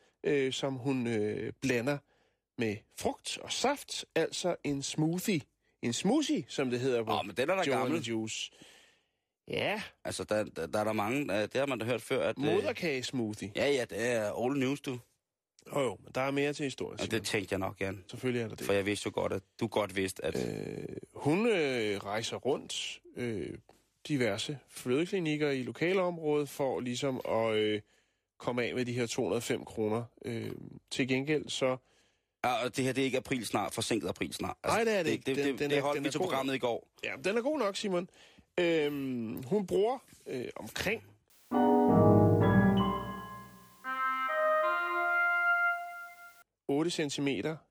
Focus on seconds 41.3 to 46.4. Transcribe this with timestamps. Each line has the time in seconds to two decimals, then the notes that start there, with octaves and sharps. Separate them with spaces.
41.51 B3 D4 G#4 F#5 A#5
41.88 A#1 G#2 D#3 E3 G#3
42.40 B1 G3 B5 G#6
42.77 C6 F#7
43.85 C4
44.29 D#5
44.63 F4
44.89 F5